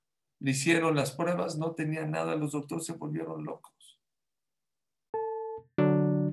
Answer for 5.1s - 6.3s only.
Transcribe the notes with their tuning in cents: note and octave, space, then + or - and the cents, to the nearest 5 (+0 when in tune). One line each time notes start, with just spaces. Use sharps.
A4 +25 A5 -20
D3 +0 F#3 +0 D4 +0